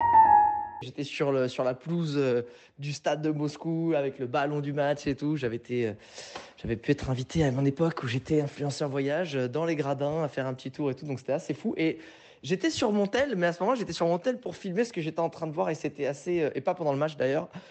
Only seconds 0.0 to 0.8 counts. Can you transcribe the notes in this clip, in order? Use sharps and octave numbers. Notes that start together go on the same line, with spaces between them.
A#5
A5
G#5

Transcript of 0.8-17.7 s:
J'étais sur, le, sur la pelouse euh, du stade de Moscou avec le ballon du match et tout. J'avais été, euh, j'avais pu être invité à mon époque où j'étais influenceur voyage dans les gradins à faire un petit tour et tout. Donc, c'était assez fou. Et j'étais sur mon tel, mais à ce moment-là, j'étais sur mon tel pour filmer ce que j'étais en train de voir et c'était assez, et pas pendant le match d'ailleurs,